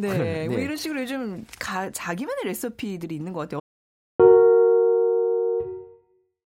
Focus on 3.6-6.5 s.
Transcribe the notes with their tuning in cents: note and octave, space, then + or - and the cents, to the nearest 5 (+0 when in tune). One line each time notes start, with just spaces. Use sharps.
F#4 +0 A#4 -10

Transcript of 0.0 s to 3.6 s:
네, 뭐 이런 식으로 요즘 가- 자기만의 레시피들이 있는 것 같아요.